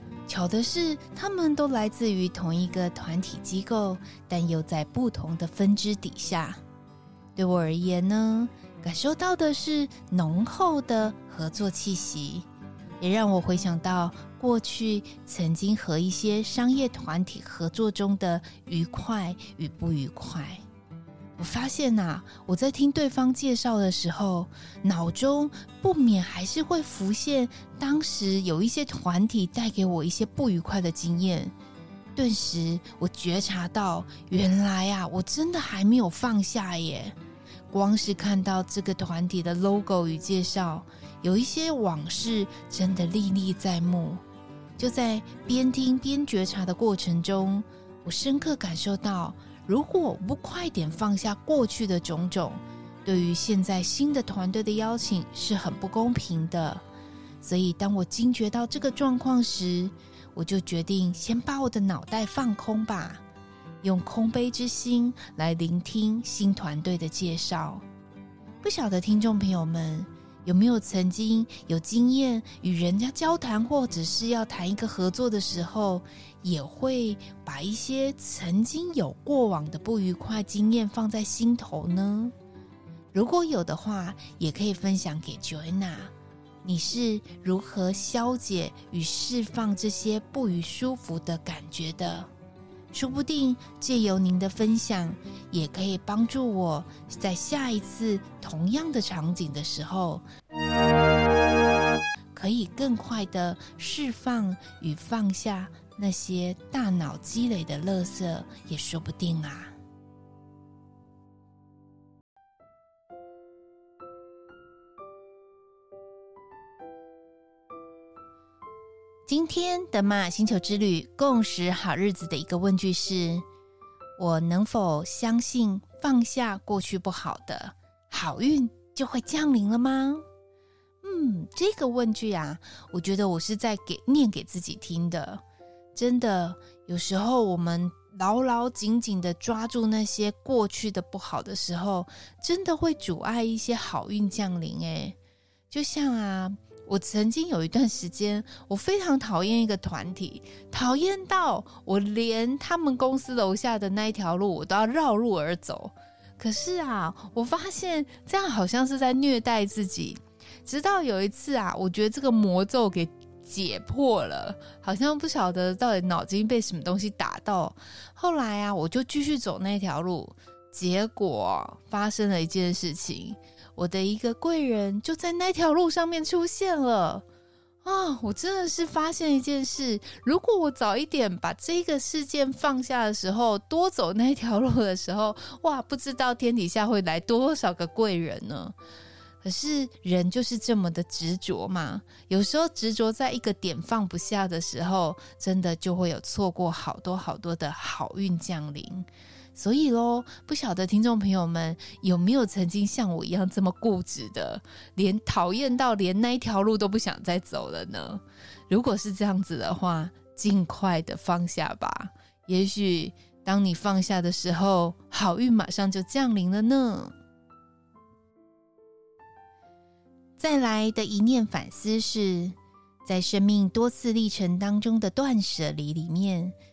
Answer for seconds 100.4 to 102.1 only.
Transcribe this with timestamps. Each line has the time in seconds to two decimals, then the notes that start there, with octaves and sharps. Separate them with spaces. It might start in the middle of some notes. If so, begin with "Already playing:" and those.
100.52 D#2 D#3 A#3 D#4 A#5
100.88 F5
101.24 G#5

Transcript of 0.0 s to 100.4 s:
巧的是，他们都来自于同一个团体机构，但又在不同的分支底下。对我而言呢，感受到的是浓厚的合作气息。也让我回想到过去曾经和一些商业团体合作中的愉快与不愉快。我发现呐，我在听对方介绍的时候，脑中不免还是会浮现当时有一些团体带给我一些不愉快的经验。顿时，我觉察到，原来啊，我真的还没有放下耶。光是看到这个团体的 logo 与介绍，有一些往事真的历历在目。就在边听边觉察的过程中，我深刻感受到，如果不快点放下过去的种种，对于现在新的团队的邀请是很不公平的。所以，当我惊觉到这个状况时，我就决定先把我的脑袋放空吧。用空杯之心来聆听新团队的介绍。不晓得听众朋友们有没有曾经有经验与人家交谈，或者是要谈一个合作的时候，也会把一些曾经有过往的不愉快经验放在心头呢？如果有的话，也可以分享给 Joanna。你是如何消解与释放这些不愉舒服的感觉的？说不定借由您的分享，也可以帮助我在下一次同样的场景的时候，